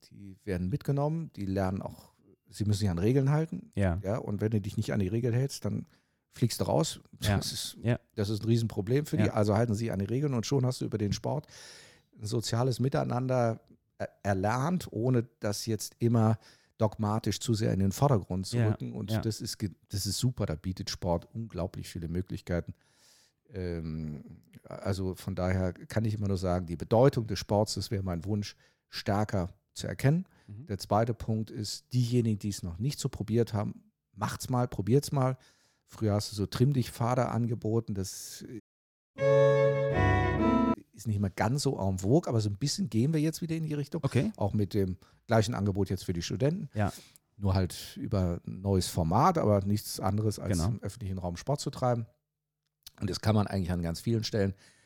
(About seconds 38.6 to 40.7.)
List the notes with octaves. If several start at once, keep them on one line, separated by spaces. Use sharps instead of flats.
C#3 A4 C#5
G1 C#2 E4 F#4
A3 A#3 C4 E4